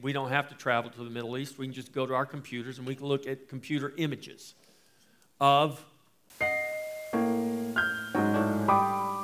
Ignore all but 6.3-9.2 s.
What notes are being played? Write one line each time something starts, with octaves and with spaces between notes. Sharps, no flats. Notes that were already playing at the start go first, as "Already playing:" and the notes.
D#5 F#5 C7
A2 A#3
F6 G6
G#2 F#3 G#3
A2 D4
G3 B5 D6 D#6